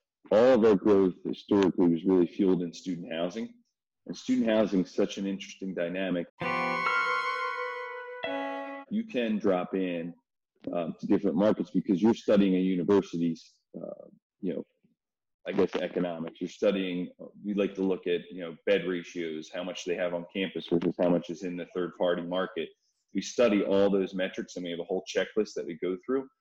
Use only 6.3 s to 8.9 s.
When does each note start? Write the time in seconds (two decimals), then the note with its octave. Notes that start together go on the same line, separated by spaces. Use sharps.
6.41 F3 B3 G4 B4 C6 C#6
6.86 A#4 E6 F6
8.24 C#4 E5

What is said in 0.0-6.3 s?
All of our growth historically was really fueled in student housing. And student housing is such an interesting dynamic.